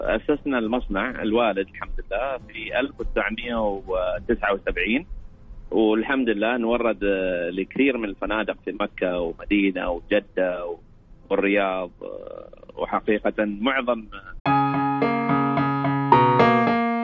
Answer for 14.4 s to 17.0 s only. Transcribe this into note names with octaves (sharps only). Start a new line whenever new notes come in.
C#3 G#5
C#3
A#3
C#3
C#3
C#3
B2 A#5
A#3
A#3